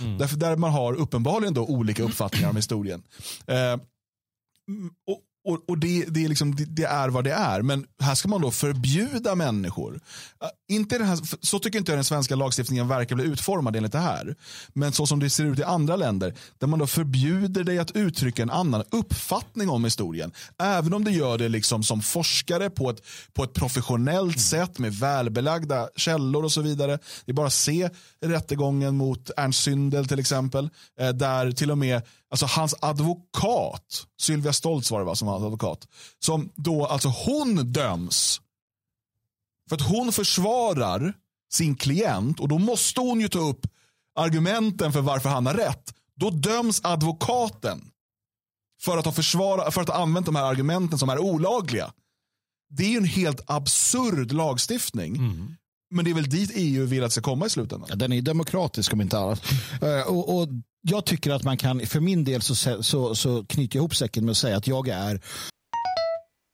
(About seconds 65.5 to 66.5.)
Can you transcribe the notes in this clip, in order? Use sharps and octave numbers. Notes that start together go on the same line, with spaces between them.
A#5
F#5
E5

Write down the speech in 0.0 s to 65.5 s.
Därför där man har uppenbarligen då olika uppfattningar om historien. Eh, och, och, och det, det, är liksom, det, det är vad det är. Men här ska man då förbjuda människor. Inte den här, så tycker inte jag den svenska lagstiftningen verkar bli utformad enligt det här. Men så som det ser ut i andra länder, där man då förbjuder dig att uttrycka en annan uppfattning om historien. Även om du gör det liksom som forskare på ett, på ett professionellt sätt med välbelagda källor och så vidare. Det är bara att se rättegången mot Ernst Syndel till exempel. eh, Där till och med alltså hans advokat, Sylvia Stoltz var det va, som var hans advokat. Som då, alltså hon döms. För att hon försvarar sin klient och då måste hon ju ta upp argumenten för varför han har rätt. Då döms advokaten för att ha, försvara, för att ha använt de här argumenten som är olagliga. Det är ju en helt absurd lagstiftning. Mm. Men det är väl dit EU vill att det ska komma i slutändan. Ja, Den är demokratisk om inte annat. Eh, och, och jag tycker att man kan, för min del så, så, så knyter jag ihop säcken med att säga att jag är